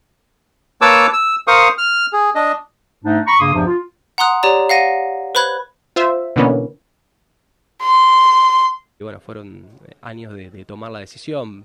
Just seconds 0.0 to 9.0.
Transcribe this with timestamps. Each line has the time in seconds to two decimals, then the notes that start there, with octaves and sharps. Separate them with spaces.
0.81 A#3 B4 C#5 A5 D6 E6
1.13 E6
1.47 A#4 C5 F5 C#6 D#6
1.78 F6
2.13 G#4
2.35 D4 D#5
3.04 G#2 A3 D4 D#4
3.27 A#5 B5 C#6
3.40 G2 C#3 A#3 C6 D#6
3.54 E2 G2 C3 F3
3.67 F4
4.18 F#5 A#5 C6 D#6 F#6
4.43 G4 C#5 D5 A#5
4.69 F5 F#5 A#6 D#7
5.35 B4 C5 B5 F#6 G#6
5.96 F4 C5 E5
6.36 B2 D3 E3 A#3 B3 C#4
7.82 C6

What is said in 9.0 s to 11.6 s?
bueno, fueron eh, años de, de tomar la decisión.